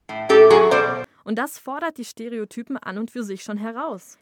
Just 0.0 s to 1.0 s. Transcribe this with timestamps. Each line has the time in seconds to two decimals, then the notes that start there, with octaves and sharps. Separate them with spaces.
0.09 A2
0.29 A2 G4 A4
0.50 F#3 F#4 G#4
0.71 B2 C5 D5